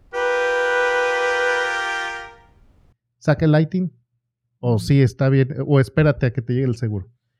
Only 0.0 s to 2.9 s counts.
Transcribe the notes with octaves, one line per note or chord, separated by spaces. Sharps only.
F4 G4 A#4 B4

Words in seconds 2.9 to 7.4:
saca el ITIN, o sí está bien, o espérate a que te llegue el seguro.